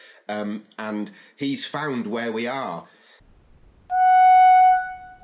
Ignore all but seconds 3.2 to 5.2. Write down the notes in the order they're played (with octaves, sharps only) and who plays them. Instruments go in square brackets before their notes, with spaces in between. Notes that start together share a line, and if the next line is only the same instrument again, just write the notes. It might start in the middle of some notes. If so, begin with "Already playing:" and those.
[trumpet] F#5